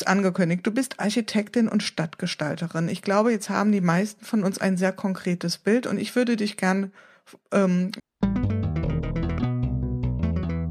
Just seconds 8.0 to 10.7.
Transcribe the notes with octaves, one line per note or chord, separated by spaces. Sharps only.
A1 G3
B3
G2
A3
D#2
E3
E1
D#3
E1 D#3
E3
E2
E3
B2 B3
C2
B2
B1
E2 A3
F#3
E2
E3